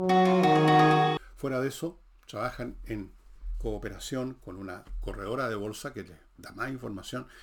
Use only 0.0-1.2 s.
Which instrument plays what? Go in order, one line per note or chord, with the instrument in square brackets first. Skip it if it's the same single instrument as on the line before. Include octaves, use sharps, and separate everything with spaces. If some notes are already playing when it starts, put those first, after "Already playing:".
Already playing: [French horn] F#3
[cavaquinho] F#4
F4
[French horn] D#3 [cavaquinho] F#4
[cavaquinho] G#4
F#4
G#4
F#4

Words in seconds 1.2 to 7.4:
Fuera de eso, trabajan en cooperación con una corredora de bolsa que les da más información.